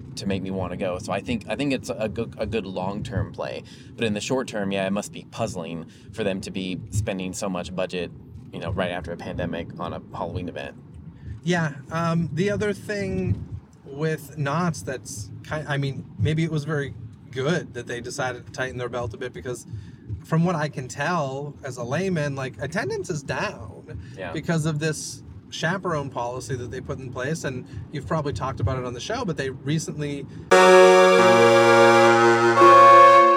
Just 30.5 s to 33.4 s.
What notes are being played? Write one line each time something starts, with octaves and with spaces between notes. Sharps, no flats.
F#3 A#4 C#5 D6
A#2
F4 C5 C#5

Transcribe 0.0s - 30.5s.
to make me want to go so i think i think it's a good, a good long-term play but in the short term yeah it must be puzzling for them to be spending so much budget you know right after a pandemic on a halloween event Yeah. Um, the other thing with Knott's that's kind I mean, maybe it was very good that they decided to tighten their belt a bit because from what I can tell as a layman, like attendance is down Yeah. because of this chaperone policy that they put in place. And you've probably talked about it on the show, but they recently